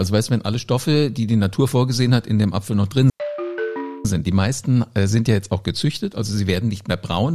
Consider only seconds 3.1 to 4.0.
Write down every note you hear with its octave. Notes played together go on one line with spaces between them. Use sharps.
D5
F4
A4
C#4